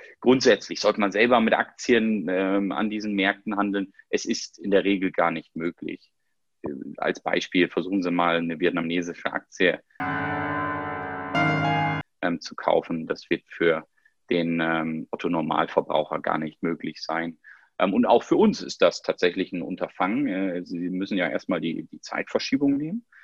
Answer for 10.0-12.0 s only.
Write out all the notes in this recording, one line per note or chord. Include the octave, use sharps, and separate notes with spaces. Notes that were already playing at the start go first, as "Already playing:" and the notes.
Already playing: G#1 F#2 D3 F#5
G#1 F#2 D#3 F5
G#5